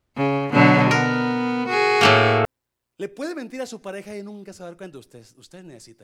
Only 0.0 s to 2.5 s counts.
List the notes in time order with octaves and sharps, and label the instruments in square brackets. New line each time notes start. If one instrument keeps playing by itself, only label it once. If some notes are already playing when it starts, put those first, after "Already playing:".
[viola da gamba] C#3
B2 D3 F#3
[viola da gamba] B3 [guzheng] A#4
[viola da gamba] F#4 G#4
[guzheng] A2 A3 A#3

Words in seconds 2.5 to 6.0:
le puede mentir a su pareja y nunca se va a dar cuenta, usted necesita